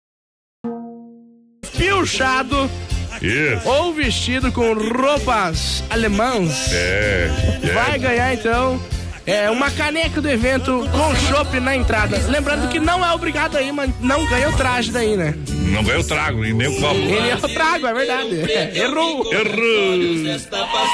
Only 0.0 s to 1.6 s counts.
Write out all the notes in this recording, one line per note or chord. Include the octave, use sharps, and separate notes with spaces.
A#3